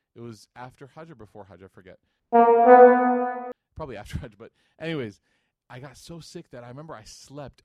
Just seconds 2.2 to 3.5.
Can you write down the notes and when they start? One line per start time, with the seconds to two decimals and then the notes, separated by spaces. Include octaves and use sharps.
2.33 A#3
2.66 B3